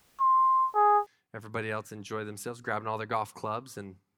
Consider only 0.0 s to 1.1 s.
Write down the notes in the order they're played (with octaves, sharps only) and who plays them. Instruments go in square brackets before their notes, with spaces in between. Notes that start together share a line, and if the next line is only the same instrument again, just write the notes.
[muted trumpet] C6
G#4